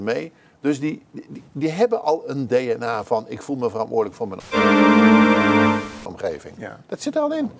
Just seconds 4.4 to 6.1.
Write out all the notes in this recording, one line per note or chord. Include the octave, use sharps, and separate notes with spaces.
G#2 A3 D4 A#4 C5 D6